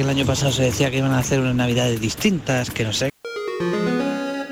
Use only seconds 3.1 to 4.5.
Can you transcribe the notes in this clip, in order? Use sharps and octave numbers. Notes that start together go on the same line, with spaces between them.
A#4
G#4
F#4
F3 F4
G#3 G#4
B3 B4
C#4 C#5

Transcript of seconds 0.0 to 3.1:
el año pasado se decía que iban a hacer unas navidades distintas, que no sé